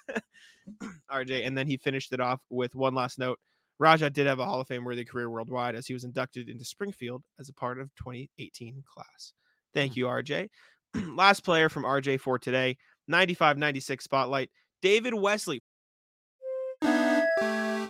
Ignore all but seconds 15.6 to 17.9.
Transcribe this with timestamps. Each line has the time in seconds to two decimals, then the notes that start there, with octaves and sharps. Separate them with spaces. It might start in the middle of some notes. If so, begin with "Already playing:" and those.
16.42 C5
16.82 B3 D4 D#4 E5 G#6
17.37 A3 G4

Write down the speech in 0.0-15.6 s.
RJ. And then he finished it off with one last note. Radja did have a Hall of Fame worthy career worldwide as he was inducted into Springfield as a part of 2018 class. Thank you, RJ. last player from RJ for today 95 96 spotlight. David Wesley.